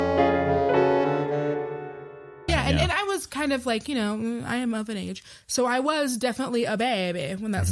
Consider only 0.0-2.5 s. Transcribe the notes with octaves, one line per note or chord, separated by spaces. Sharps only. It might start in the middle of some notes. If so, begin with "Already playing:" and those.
Already playing: F2 C#4
C#3 F4 G#4
C#3
B4
C#4 F#4 A4
D3
D3